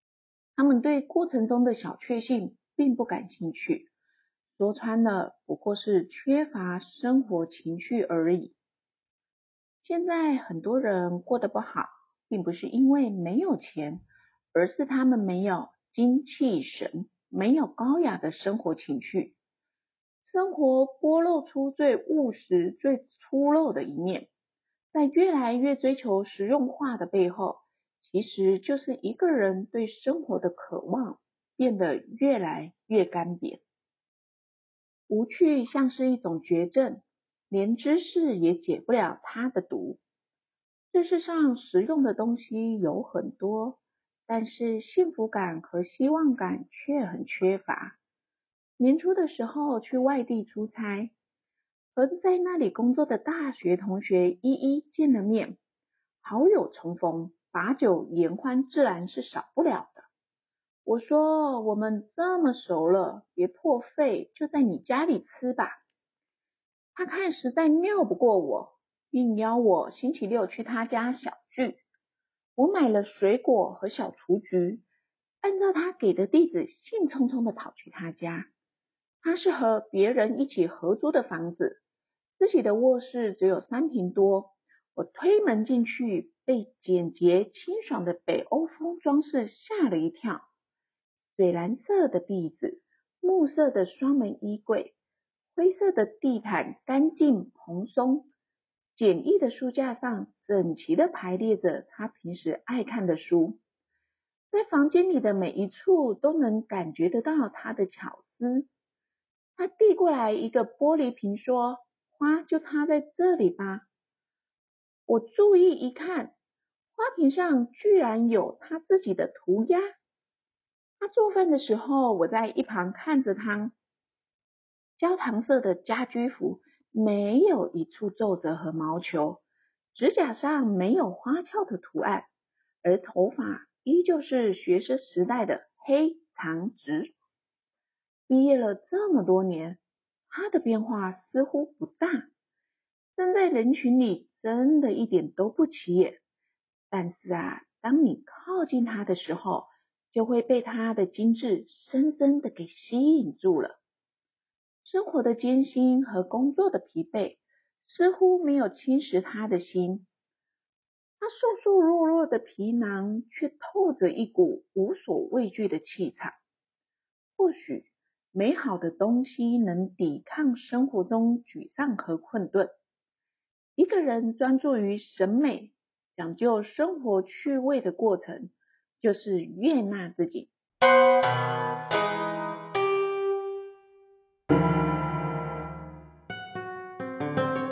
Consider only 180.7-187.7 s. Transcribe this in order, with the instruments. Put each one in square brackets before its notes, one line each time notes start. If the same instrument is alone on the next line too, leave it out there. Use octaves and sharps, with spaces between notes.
[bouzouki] B3 C5 F#5
B2 D#3 B3
E3 G#3 D#4
G4
[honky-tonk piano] D2 D#3 F3 B5
[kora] F#5
F#4
C4
D3
C4
C#5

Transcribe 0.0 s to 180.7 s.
他们对过程中的小确幸并不感兴趣，说穿了不过是缺乏生活情趣而已。现在很多人过得不好，并不是因为没有钱，而是他们没有精气神，没有高雅的生活情趣。生活剥露出最务实、最粗陋的一面，在越来越追求实用化的背后，其实就是一个人对生活的渴望变得越来越干瘪。无趣像是一种绝症。连知识也解不了它的毒。事实上，实用的东西有很多，但是幸福感和希望感却很缺乏。年初的时候去外地出差，和在那里工作的大学同学一一见了面，好友重逢，把酒言欢自然是少不了的。我说：“我们这么熟了，别破费，就在你家里吃吧。”他看实在拗不过我，并邀我星期六去他家小聚。我买了水果和小雏菊，按照他给的地址，兴冲冲的跑去他家。他是和别人一起合租的房子，自己的卧室只有三平多。我推门进去，被简洁清爽的北欧风装饰吓了一跳。水蓝色的壁纸，木色的双门衣柜。灰色的地毯干净蓬松，简易的书架上整齐的排列着他平时爱看的书，在房间里的每一处都能感觉得到他的巧思。他递过来一个玻璃瓶，说：“花就插在这里吧。”我注意一看，花瓶上居然有他自己的涂鸦。他做饭的时候，我在一旁看着他。焦糖色的家居服，没有一处皱褶和毛球，指甲上没有花俏的图案，而头发依旧是学生时代的黑长直。毕业了这么多年，他的变化似乎不大，站在人群里真的一点都不起眼。但是啊，当你靠近他的时候，就会被他的精致深深的给吸引住了。生活的艰辛和工作的疲惫似乎没有侵蚀他的心，他瘦瘦弱弱的皮囊却透着一股无所畏惧的气场。或许美好的东西能抵抗生活中沮丧和困顿。一个人专注于审美、讲究生活趣味的过程，就是悦纳自己、